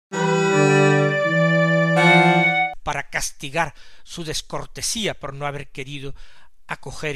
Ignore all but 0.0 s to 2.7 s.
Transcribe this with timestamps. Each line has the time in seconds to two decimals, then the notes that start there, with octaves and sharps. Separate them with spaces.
0.13 E3 G3 B4
0.53 D3 D5
1.25 E3
1.96 F3 F#5